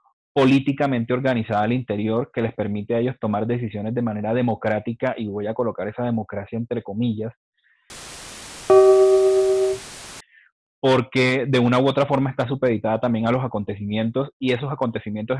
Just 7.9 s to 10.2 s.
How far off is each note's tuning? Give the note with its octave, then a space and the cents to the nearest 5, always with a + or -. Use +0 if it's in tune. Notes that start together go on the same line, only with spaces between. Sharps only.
G4 -40 D#5 +0